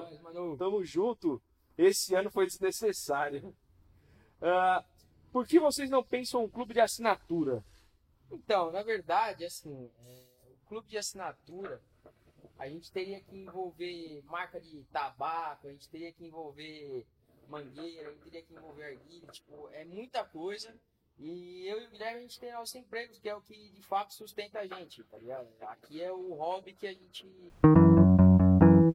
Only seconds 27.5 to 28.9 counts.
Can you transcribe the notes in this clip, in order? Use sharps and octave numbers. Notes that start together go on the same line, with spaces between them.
D#3
F#2 E3
F#2
F#2
F#2
F#2 E3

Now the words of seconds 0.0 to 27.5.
É, Manu. Tamo junto. Esse ano foi desnecessário. Uh, por que vocês não pensam um clube de assinatura? Então, na verdade, assim, é, o clube de assinatura a gente teria que envolver marca de tabaco, a gente teria que envolver mangueira, eu teria que envolver arguilha, tipo, é muita coisa. E eu e o Guilherme, a gente tem nossos empregos, que é o que de fato sustenta a gente, tá ligado? Aqui é o hobby que a gente